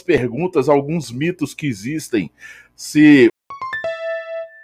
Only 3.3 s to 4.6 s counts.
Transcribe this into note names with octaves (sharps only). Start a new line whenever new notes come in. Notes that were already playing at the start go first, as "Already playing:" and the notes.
C#6
C6
A6
E5